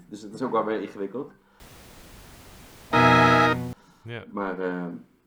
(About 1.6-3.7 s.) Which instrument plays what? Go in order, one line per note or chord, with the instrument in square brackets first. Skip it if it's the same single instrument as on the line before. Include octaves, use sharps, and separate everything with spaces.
[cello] F2 B2 [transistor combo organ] D#4 A#4 [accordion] E5 G#5